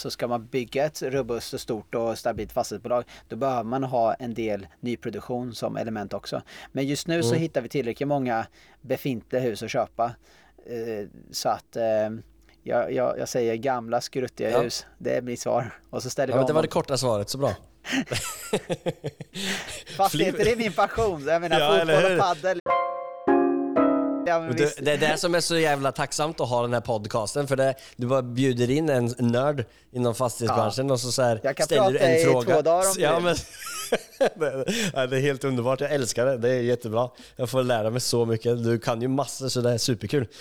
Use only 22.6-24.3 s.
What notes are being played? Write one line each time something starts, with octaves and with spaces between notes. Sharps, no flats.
C5 C#5 F5 C6
C#4 F4 G4 G#5
C#4 D#4 B4 D#5 E5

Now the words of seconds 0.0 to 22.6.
Så ska man bygga ett robust och stort och stabilt fastighetsbolag då behöver man ha en del nyproduktion som element också. Men just nu så Mm. hittar vi tillräckligt många befintliga hus att köpa. Eh, så att eh, jag, jag, jag säger gamla skruttiga Ja. hus. Det är mitt svar. Och så ställer Ja, vi om det var det korta svaret, så bra. Fastigheter är min passion. Jag menar Ja, fotboll och paddel.